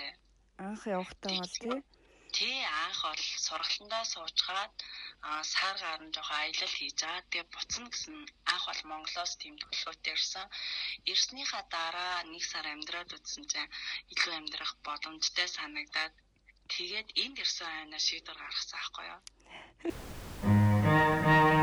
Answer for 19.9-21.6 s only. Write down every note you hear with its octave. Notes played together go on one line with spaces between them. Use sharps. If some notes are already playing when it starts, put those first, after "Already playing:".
G#2
D#3
D#3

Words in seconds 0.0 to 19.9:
дээ. Анх явахтаа бол тий Тий анх бол сургалтандаа суучгаад сар гарan жоохон аялал хийж байгаа. Тэгээ буцна гэсэн анх бол Монголоос төлөвлөгөөтэй ирсэн. Ирснийхаа дараа нэг сар амьдраад үзсэн чинь илүү амьдрах боломжтой санагдаад тэгээд энд ирсэн айнаа шийдвэр гаргасан аахгүй юу.